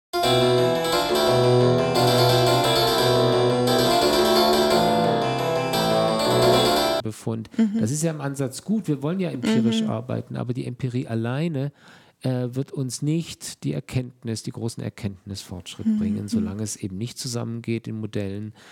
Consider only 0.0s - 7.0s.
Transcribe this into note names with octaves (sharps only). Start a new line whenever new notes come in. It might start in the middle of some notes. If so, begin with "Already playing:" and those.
F4
B2 C4 E4
B2
E3
E3
E4
F3 D4 F4
D2
E4 G4
B2
B2
E2
C3
B2 D4 F4
E4 G4
B2
F4 A4
F3 E4 G4
C3 D4 F4
C2 C4 E4
F4 A4
C2
E4 G4
B2 E4 G4
C2
B2
B2
C2 E4 G4
E4 G4
F3
D4 F4
D2 D4 F4
E4 G4
D2
E4 G4
D2 F4 A4
D2 E4 G4
A1 D4 F4
A1
C2
C3
E3
C3
A1 E4 G4
A2
A2
D4
B1
E4
D2 D4 F4
C4 E4
D3
D4 F4
E4 G4